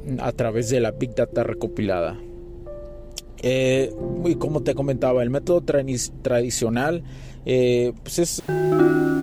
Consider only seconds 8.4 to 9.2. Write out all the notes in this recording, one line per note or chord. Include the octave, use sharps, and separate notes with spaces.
D#3 F#4
D#4
C#4 F4